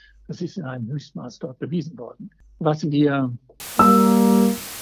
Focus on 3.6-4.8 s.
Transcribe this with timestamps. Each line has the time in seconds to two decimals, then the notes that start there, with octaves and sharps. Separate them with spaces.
3.79 G3 A#3 E6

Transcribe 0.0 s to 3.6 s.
das ist in einem Höchstmaß dort bewiesen worden. Was wir